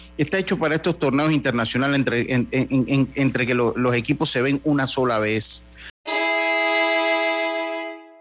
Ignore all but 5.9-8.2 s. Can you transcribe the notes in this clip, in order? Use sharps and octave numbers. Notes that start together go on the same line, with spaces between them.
E4 G#4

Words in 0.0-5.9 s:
está hecho para estos torneos internacionales entre, entre que los equipos se ven una sola vez,